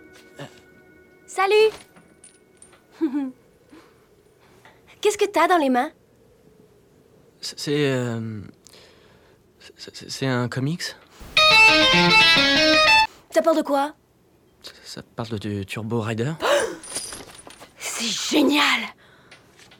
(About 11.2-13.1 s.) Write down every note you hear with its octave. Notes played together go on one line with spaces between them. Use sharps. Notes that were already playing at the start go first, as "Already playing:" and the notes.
D#5
A4
D#4
C5
F3
A4
E4
C#4
D#4
D#5
A5